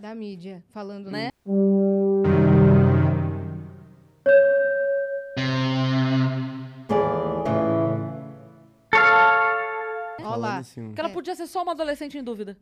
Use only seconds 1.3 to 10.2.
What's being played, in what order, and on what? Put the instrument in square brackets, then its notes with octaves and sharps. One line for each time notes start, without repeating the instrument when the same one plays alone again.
[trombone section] G3
[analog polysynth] F#2 C3 D#3
[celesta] C#5 G6
[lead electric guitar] C3
[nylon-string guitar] D#2 E3 F4 G#4 A4 D5
A2 C#3 E3 F4 E5
[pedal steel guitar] A4 C#5 F5